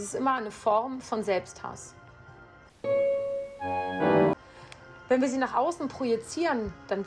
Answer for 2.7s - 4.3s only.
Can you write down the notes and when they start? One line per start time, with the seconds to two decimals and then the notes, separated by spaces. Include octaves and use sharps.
2.84 C#5
3.61 F#2 G#5
4.00 D#3 E3 G3 A3 A#3 B4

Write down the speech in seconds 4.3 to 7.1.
Wenn wir sie nach außen projizieren, dann